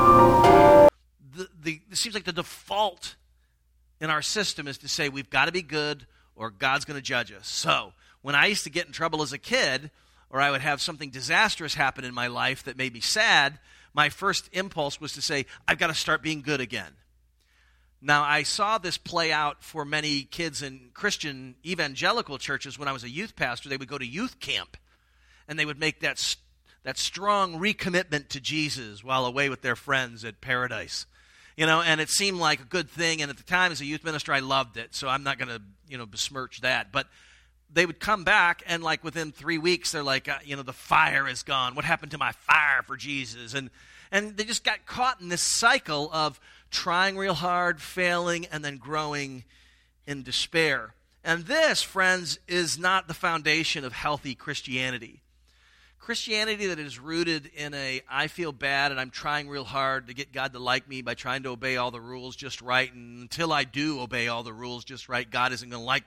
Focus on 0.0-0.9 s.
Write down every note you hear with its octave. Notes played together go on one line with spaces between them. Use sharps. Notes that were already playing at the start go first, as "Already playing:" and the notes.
Already playing: A#2 F3 C4 F4 D6
A#5
E3 G3 D4 F5